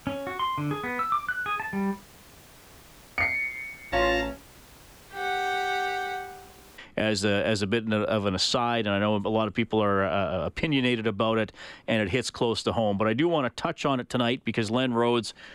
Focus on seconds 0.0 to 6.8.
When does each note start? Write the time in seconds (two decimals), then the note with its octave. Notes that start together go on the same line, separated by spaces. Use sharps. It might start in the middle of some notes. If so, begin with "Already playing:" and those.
0.07 C#4
0.27 F#4
0.39 C6
0.58 D3
0.71 G#4
0.84 B3
0.99 E6
1.12 D6
1.29 F#6
1.46 G#4
1.60 A5
1.73 G3
3.18 C7 C#7
3.92 A1 C#4 F4 A5 A#5
5.12 G4 F#5